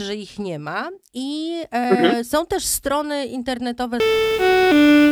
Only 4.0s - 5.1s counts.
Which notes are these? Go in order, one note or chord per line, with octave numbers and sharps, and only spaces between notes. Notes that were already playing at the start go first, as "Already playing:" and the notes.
Already playing: A4
F#4
D4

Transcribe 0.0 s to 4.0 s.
że ich nie ma. I mhm. są też strony internetowe